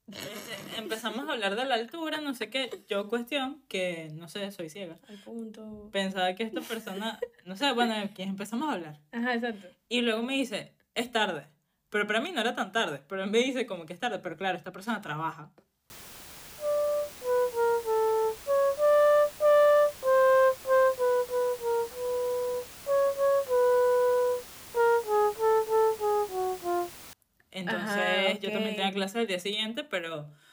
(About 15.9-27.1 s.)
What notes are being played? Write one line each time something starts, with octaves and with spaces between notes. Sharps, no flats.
D5
B4
A#4
A4
C#5
D5
D5
C5
C5
B4
B4
A#4
B4
C#5
C#5
B4
A#4
G#4
A4
A4
G#4
F#4
F4